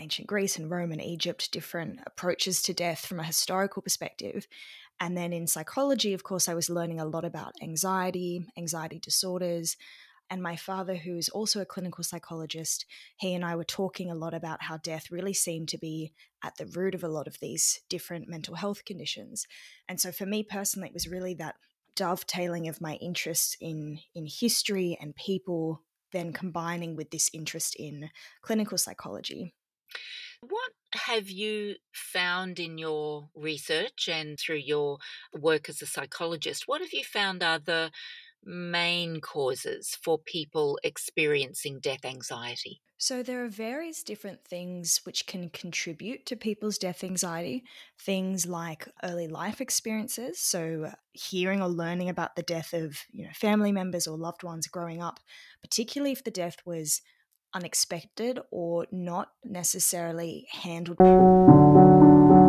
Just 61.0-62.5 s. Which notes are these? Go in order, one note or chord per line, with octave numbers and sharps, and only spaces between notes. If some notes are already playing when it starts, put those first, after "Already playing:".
Already playing: F#3
F#3
D3
F#3
D4
F#3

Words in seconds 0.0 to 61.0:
ancient Greece and Rome and Egypt, different approaches to death from a historical perspective. And then in psychology, of course, I was learning a lot about anxiety, anxiety disorders. And my father, who is also a clinical psychologist, he and I were talking a lot about how death really seemed to be at the root of a lot of these different mental health conditions. And so for me personally, it was really that dovetailing of my interests in in history and people then combining with this interest in clinical psychology what have you found in your research and through your work as a psychologist? What have you found are the main causes for people experiencing death anxiety? So, there are various different things which can contribute to people's death anxiety. Things like early life experiences. So, hearing or learning about the death of you know, family members or loved ones growing up, particularly if the death was unexpected or not necessarily handled